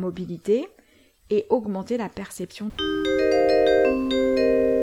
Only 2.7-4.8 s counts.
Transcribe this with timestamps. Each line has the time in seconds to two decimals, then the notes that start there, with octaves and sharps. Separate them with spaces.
2.79 D#4 G4
3.05 G4 C5
3.19 A#4 D#5
3.31 C5 F5
3.49 A#4 D#5
3.67 G4 C5
3.85 C4
4.11 G4 C5
4.37 A#4 D#5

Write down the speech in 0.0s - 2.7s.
mobilité et augmenter la perception